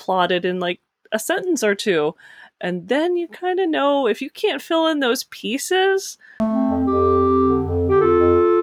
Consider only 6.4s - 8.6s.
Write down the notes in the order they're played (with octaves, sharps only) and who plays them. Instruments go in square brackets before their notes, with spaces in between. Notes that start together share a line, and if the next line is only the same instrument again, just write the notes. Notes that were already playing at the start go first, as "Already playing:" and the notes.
Already playing: [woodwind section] A3
C4
F2
F2 G4
C4
F2
D3
F2
D3
G4
F2 F4 A4
F2